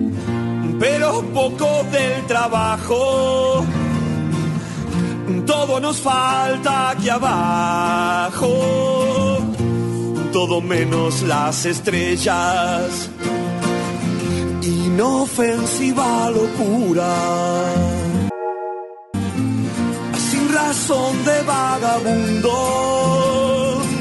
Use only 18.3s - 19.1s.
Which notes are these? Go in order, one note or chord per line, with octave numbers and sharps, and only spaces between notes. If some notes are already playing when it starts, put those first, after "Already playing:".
Already playing: F#4 A#4 D#5 G#5